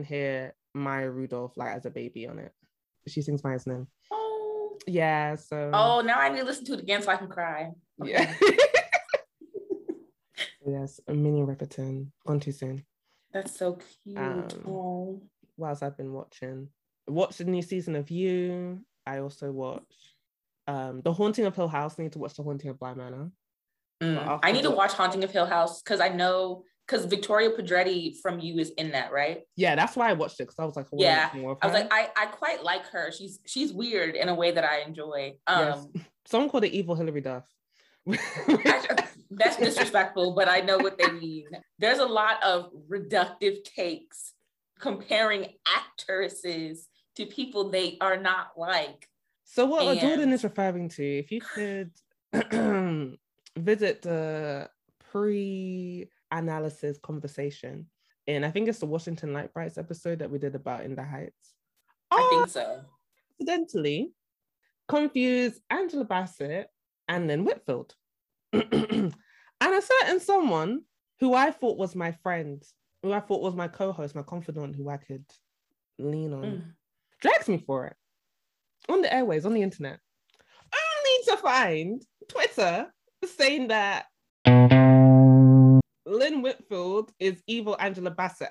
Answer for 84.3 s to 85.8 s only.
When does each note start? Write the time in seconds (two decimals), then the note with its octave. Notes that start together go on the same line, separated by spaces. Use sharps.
84.47 B2
84.71 C3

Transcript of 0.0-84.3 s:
hear Maya Rudolph like as a baby on it. She sings Maya's name. oh, Yeah, so oh! Now I need to listen to it again so I can cry. Okay. yeah. yes, Minnie Riperton. Gone too soon. That's so cute. Um. Whilst I've been watching, watched the new season of You. I also watched um The Haunting of Hill House. I need to watch The Haunting of Bly Manor. Mm. I need to watch Haunting of Hill House because I know because Victoria Pedretti from You is in that, right? Yeah, that's why I watched it because I was like, I Yeah, more of I was like, I, I quite like her. She's she's weird in a way that I enjoy. Um, Yes. Someone called it evil Hilary Duff. That's disrespectful, but I know what they mean. There's a lot of reductive takes comparing actresses to people they are not like. so what And- Jordan is referring to, if you could visit the pre-analysis conversation and I think it's the Washington Light Brights episode that we did about In the Heights. I think so. accidentally confused Angela Bassett and Lynn Whitfield. and a certain someone who I thought was my friend, who I thought was my co-host, my confidant, who I could lean on, Mm. drags me for it on the airways, on the internet, only to find Twitter saying that